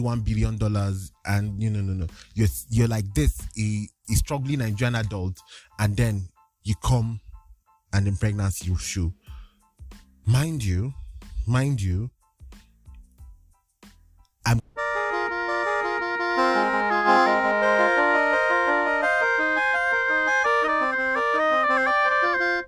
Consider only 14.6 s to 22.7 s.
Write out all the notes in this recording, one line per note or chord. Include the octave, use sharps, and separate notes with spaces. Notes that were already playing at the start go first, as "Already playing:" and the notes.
A#4 D5
G#4
F4
F4
D5
G#4
F4
F4
F4
C4
G#3
G#3
F4 G#4
C4
G#3 A#4
G#3
C5
F4
D4
D#5
C5
F4
D4
D#5
C5 F5
A#4
D#4
G#5
F5
A#4
D#4
G#5
A#4 D5
D#4 D#5
D5
C4
C5
C4
A#4 D5
D#4
D#5
C4
D5
C4
C5
D5 G5
C5
D5
F4
C5
F4